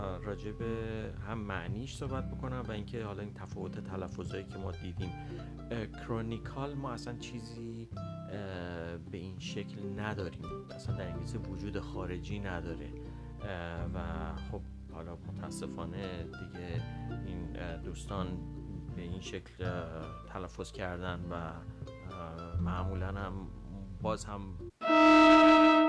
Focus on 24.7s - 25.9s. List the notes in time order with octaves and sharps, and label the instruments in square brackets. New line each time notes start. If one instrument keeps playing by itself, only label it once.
[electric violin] D#4 E5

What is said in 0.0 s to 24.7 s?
راجع به هم معنیش صحبت بکنم و اینکه حالا این تفاوت تلفظایی که ما دیدیم کرونیکال ما اصلا چیزی به این شکل نداریم. اصلا در انگلیسی وجود خارجی نداره. و خب حالا متاسفانه دیگه این دوستان به این شکل تلفظ کردن و معمولا هم باز هم